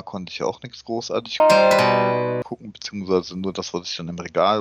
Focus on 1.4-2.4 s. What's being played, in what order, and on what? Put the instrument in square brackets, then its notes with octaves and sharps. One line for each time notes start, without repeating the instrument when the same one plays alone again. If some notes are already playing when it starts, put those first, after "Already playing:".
Already playing: [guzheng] D#4 F4
G3 C5
B4
B2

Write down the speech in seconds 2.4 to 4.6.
gucken, beziehungsweise nur das, was ich dann im Regal